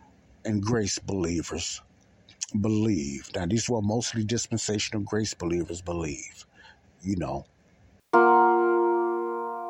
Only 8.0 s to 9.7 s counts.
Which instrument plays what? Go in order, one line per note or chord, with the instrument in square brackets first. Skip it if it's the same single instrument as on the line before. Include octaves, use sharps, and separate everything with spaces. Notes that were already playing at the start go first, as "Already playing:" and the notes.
[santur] A#3 F4 F#5